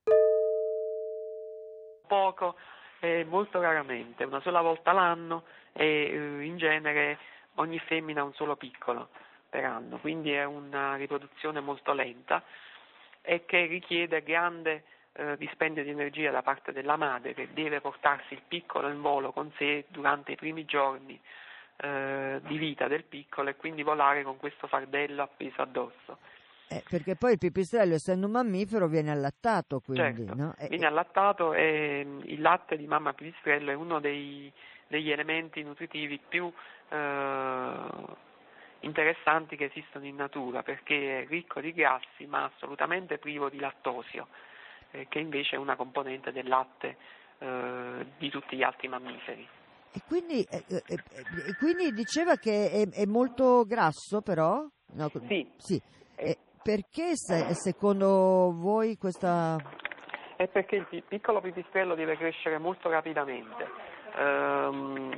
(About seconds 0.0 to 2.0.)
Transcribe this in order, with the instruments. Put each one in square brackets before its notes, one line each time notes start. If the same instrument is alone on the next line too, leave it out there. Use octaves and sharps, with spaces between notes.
[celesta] A4 D#5